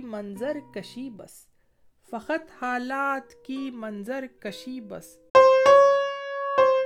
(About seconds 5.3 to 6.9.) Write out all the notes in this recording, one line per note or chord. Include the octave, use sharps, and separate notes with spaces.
C5
C#5
C5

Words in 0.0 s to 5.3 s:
منظر کشی بس، فقط حالات کی منظر کشی بس،